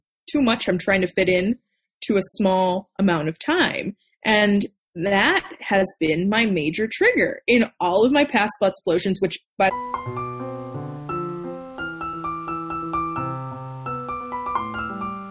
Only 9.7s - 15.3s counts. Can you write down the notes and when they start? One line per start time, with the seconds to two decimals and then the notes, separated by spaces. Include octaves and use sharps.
9.71 B3 B5
9.94 C6
10.06 B2
10.17 D6
10.40 C4
10.74 D3
11.09 F3 E6
11.44 C4
11.78 E3 F6
12.01 E6
12.13 E3
12.24 D6
12.47 E3 E6
12.70 E6
12.82 E3
12.93 D6
13.16 C3 E6
13.51 C3
13.86 B3 E6
14.09 D6
14.20 B3
14.32 B5
14.46 D6
14.55 A2 C6
14.74 F6
14.78 E6
14.89 G3
15.01 D6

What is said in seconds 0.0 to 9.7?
too much I'm trying to fit in to a small amount of time. And that has been my major trigger in all of my past blood explosions, which by